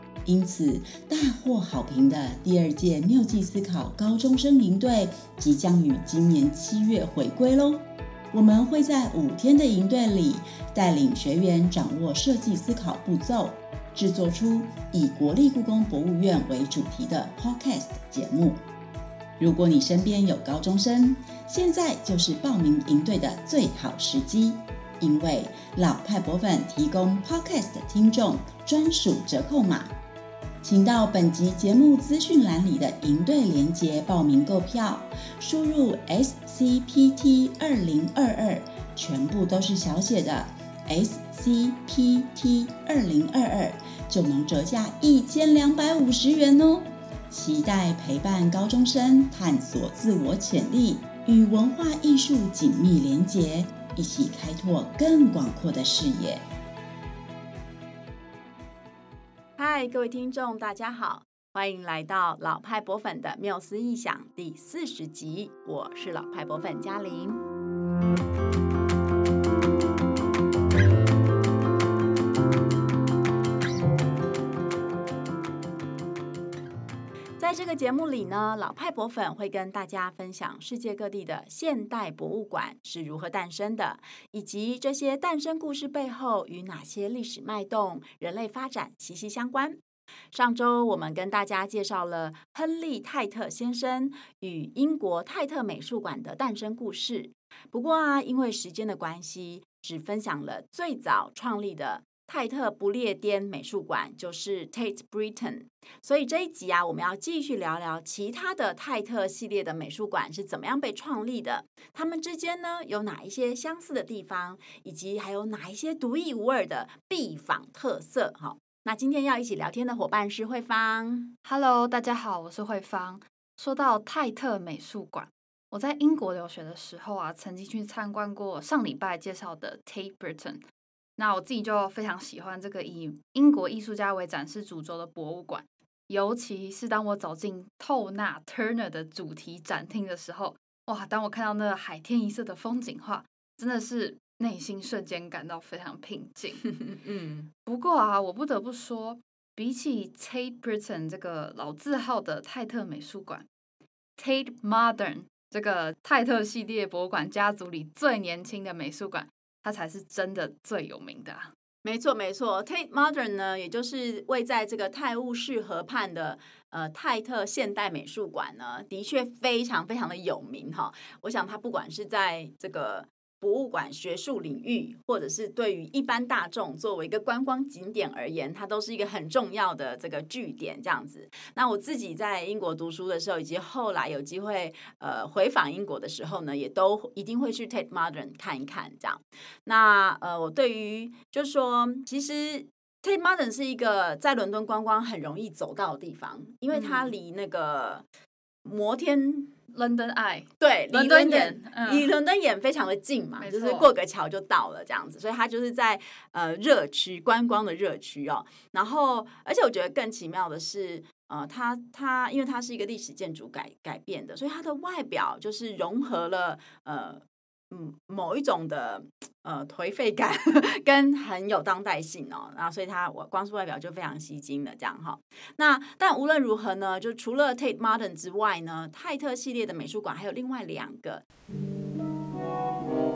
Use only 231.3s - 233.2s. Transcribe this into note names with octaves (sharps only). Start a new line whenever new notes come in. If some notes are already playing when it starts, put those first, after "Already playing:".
D3 G3 G#3
D#4 E5
E3 C#4 F#4
C3 D#3 B3 E4